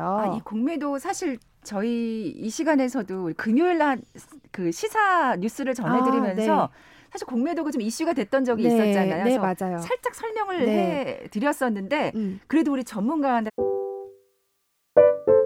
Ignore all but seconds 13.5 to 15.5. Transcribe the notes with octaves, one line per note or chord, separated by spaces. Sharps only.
G4 B4
B4 D5
A4 C5